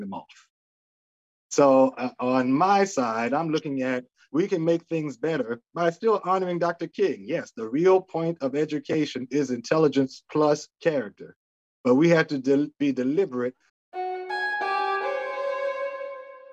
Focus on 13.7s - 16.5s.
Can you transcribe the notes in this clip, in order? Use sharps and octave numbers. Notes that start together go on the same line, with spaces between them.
F#4
G#5
G4 G#5
C5 C#5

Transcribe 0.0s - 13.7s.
them off? So uh, on my side, I'm looking at we can make things better by still honoring Dr. King. Yes, the real point of education is intelligence plus character, but we have to de- be deliberate